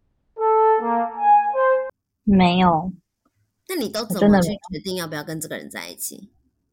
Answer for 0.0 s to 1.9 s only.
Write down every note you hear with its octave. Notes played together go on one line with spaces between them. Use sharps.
A4
A#3
G#5
C5